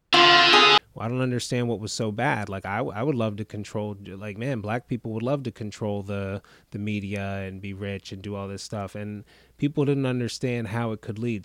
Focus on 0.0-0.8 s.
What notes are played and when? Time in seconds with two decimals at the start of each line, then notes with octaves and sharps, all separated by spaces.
0.13 D3 F4
0.53 G#4